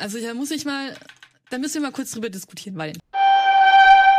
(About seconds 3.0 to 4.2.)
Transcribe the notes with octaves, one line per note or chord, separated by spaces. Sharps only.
G5
G5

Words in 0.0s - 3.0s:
Also da muss ich mal, da müssen wir mal kurz drüber diskutieren, weil.